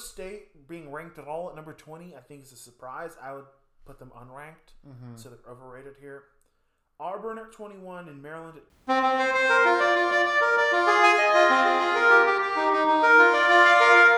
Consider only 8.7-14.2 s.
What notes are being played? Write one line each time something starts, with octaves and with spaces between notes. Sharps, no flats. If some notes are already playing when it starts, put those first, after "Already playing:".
C4
C4
C5
C5
A#4
F4
D5
F4
D5
D5
A#4
D5
F4
G#4
G#5
D#5
F4
C4
G#4
F4
A#4
G4
G4
G4
D#4
D#4
D#4
A#4
F4
D5
F4
F5
A#4
A#4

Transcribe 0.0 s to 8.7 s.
State being ranked at all at number 20, I think is a surprise. I would put them unranked, Mm-hmm. so they're overrated here. Auburn at 21 and Maryland at